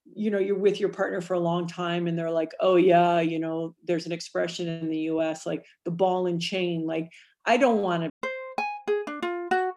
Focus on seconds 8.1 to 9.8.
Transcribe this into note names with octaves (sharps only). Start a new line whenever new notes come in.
C5
G#5
G#4
D4
F4
F#4